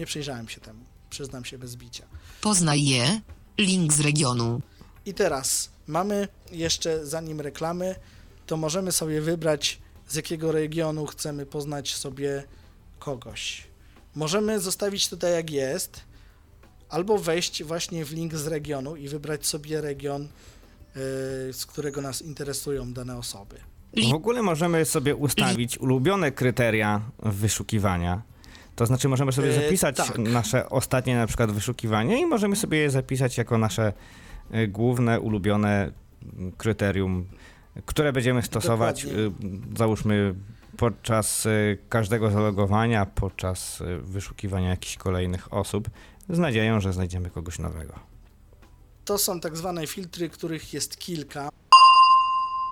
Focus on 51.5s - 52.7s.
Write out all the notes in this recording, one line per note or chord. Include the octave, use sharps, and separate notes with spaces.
C6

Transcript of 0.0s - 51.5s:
nie przejrzałem się temu. Przyznam się bez bicia. Poznaj je. Link z regionu. I teraz mamy jeszcze, zanim reklamy, to możemy sobie wybrać, z jakiego regionu chcemy poznać sobie kogoś. Możemy zostawić tutaj jak jest, albo wejść właśnie w link z regionu i wybrać sobie region, yy, z którego nas interesują dane osoby. W ogóle możemy sobie ustawić ulubione kryteria wyszukiwania. To znaczy możemy sobie E, zapisać tak. nasze ostatnie na przykład wyszukiwanie i możemy sobie je zapisać jako nasze e, główne, ulubione m, kryterium, które będziemy stosować, Dokładnie. y, załóżmy podczas y, każdego zalogowania, podczas y, wyszukiwania jakichś kolejnych osób, z nadzieją, że znajdziemy kogoś nowego. To są tak zwane filtry, których jest kilka.